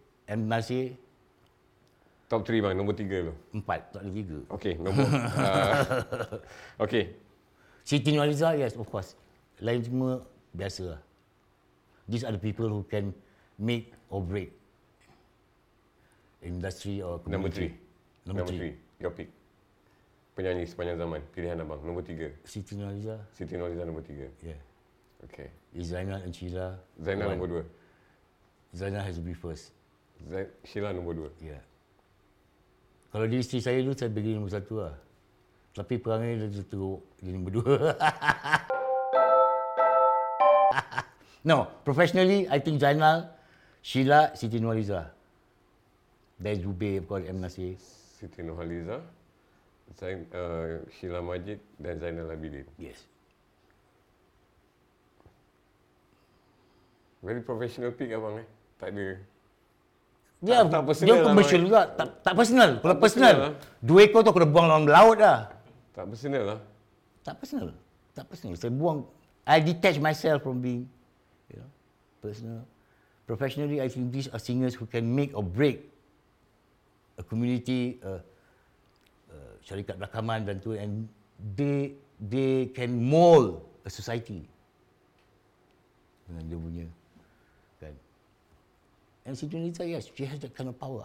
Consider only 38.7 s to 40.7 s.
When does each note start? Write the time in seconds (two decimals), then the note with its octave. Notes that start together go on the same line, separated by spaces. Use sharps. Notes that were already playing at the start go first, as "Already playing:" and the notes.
Already playing: C5 G5 C6 F6
39.13 C5 E5 A5 E6
39.77 C5 E5 A5 E6
40.40 D5 G5 C6